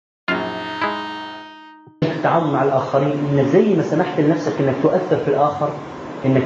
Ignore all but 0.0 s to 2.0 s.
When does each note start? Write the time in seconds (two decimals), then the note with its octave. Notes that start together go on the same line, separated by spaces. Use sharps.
0.28 A#1 F#2 D#4 F4 F5
0.82 G#3 E4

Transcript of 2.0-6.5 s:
في التعامل مع الآخرين إنك زي ما سمحت لنفسك إنك تؤثر في الآخر إنك